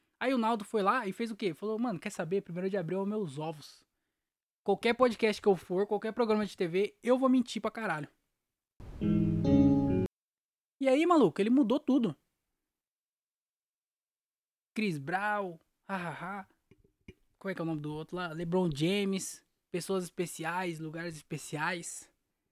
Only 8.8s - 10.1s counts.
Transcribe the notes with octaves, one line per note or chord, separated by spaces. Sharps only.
G#2 E3 G#3
F#2 D3 G#3 C#4 G#4
A2 F#3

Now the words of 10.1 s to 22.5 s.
E aí, maluco, ele mudou tudo. Chris Brown, hahaha. Como é que é o nome do outro lá? LeBron James, pessoas especiais, lugares especiais.